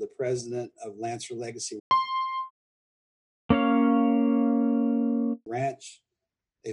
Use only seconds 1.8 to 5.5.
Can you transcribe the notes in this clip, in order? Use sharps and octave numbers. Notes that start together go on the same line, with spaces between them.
C6
A#3 C#4 C#5 F5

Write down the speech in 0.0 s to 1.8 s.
the president of Lancer Legacy